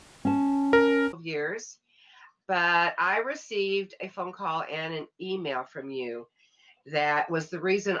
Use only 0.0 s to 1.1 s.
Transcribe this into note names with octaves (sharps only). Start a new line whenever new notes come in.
C#4 A5
A#4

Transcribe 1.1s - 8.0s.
of years, but I received a phone call and an email from you that was the reason